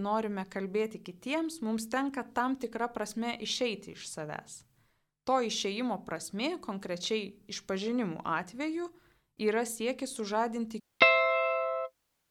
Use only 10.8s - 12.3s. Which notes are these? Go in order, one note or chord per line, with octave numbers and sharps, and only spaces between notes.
C5 E5